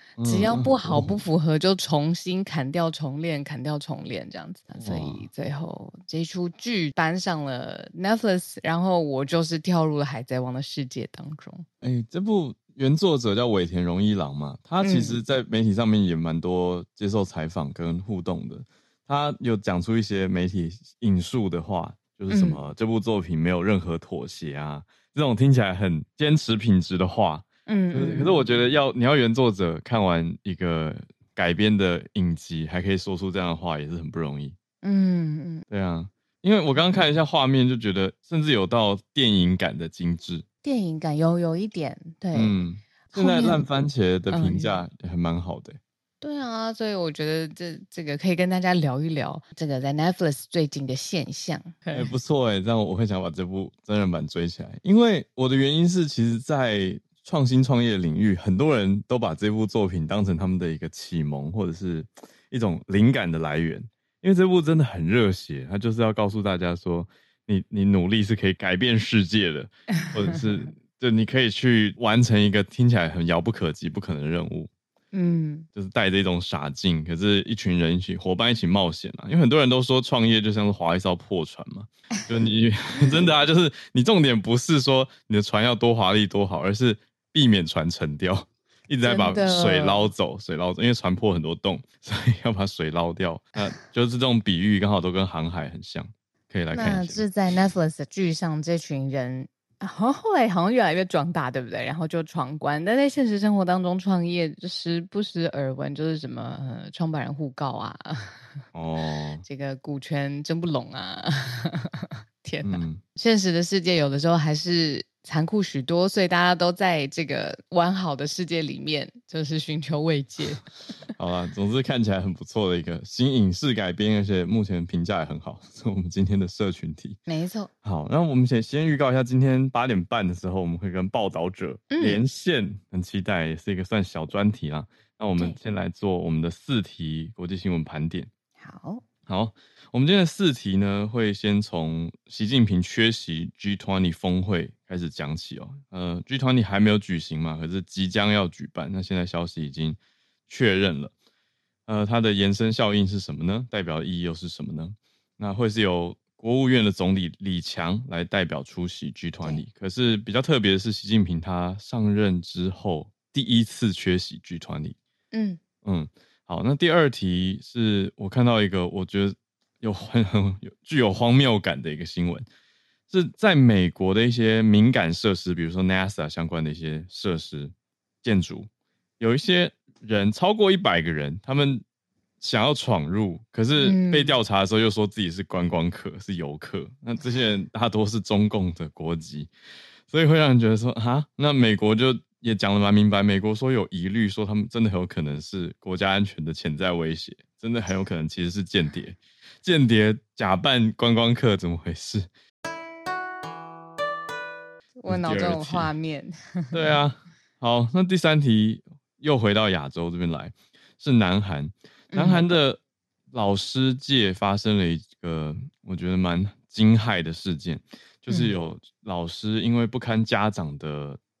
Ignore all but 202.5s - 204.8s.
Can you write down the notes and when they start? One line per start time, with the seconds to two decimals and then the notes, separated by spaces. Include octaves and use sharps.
202.65 E4
203.06 F#4
203.43 E3
203.98 D5
204.29 B4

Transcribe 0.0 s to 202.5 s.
只要不好不符合，就重新砍掉重练，砍掉重练这样子。所以最后这出剧搬上了 Netflix，然后我就是跳入了海贼王的世界当中。哎、欸，这部原作者叫尾田荣一郎嘛，他其实在媒体上面也蛮多接受采访跟互动的。他有讲出一些媒体引述的话，就是什么这部作品没有任何妥协啊，这种听起来很坚持品质的话。嗯，可是可是我觉得要你要原作者看完一个改编的影集，还可以说出这样的话，也是很不容易。嗯嗯，对啊，因为我刚刚看了一下画面，就觉得甚至有到电影感的精致。电影感有有一点，对。嗯，现在烂番茄的评价也还蛮好的。对啊，所以我觉得这这个可以跟大家聊一聊这个在 Netflix 最近的现象。哎，不错哎，这样我会想把这部真人版追起来，因为我的原因是，其实，在创新创业领域，很多人都把这部作品当成他们的一个启蒙，或者是一种灵感的来源。因为这部真的很热血，它就是要告诉大家说，你你努力是可以改变世界的，或者是就你可以去完成一个听起来很遥不可及、不可能的任务。嗯，就是带着一种傻劲，可是一群人一起伙伴一起冒险啊。因为很多人都说创业就像是划一艘破船嘛，就你真的啊，就是你重点不是说你的船要多华丽多好，而是。避免船沉掉，一直在把水捞走，水捞走，因为船破很多洞， 所以要把水捞掉。那就是这种比喻，刚好都跟航海很像，可以来看一下。那是在 Netflix 的剧上，这群人，好后来好像越来越壮大，对不对？然后就闯关，但在现实生活当中创业，就时不时耳闻就是什么创办人互告啊，哦， 这个股权争不拢啊，天哪！嗯、现实的世界有的时候还是。残酷许多，所以大家都在这个完好的世界里面，就是寻求慰藉。好了，总之看起来很不错的一个新影视改编，而且目前评价也很好，是我们今天的社群题。没错。好，那我们先先预告一下，今天八点半的时候，我们会跟报道者连线，嗯、很期待，也是一个算小专题啦。那我们先来做我们的四题国际新闻盘点。好。好，我们今天的四题呢，会先从习近平缺席 G20 峰会开始讲起哦。呃，G20 还没有举行嘛，可是即将要举办。那现在消息已经确认了。呃，它的延伸效应是什么呢？代表意义又是什么呢？那会是由国务院的总理李强来代表出席 G20。可是比较特别的是，习近平他上任之后第一次缺席 G20。嗯嗯。好，那第二题是我看到一个我觉得有很 很有具有荒谬感的一个新闻，是在美国的一些敏感设施，比如说 NASA 相关的一些设施 建筑，有一些人超过一百个人，他们想要闯入，可是被调查的时候又说自己是观光客，是游客，那这些人大多是中共的国籍，所以会让人觉得说啊，那美国就。也讲得蛮明白，美国说有疑虑，说他们真的很有可能是国家安全的潜在威胁，真的很有可能其实是间谍，间谍假扮观光客，怎么回事？